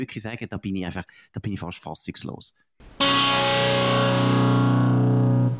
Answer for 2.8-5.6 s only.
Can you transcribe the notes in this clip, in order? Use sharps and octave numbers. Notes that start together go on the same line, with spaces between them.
B1 C#4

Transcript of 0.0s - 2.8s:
wirklich sagen, da bin ich einfach, da bin ich fast fassungslos.